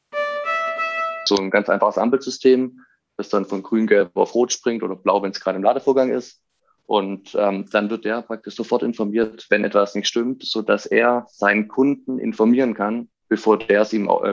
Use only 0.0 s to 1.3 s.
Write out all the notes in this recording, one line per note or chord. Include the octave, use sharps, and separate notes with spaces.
D5
E5
E5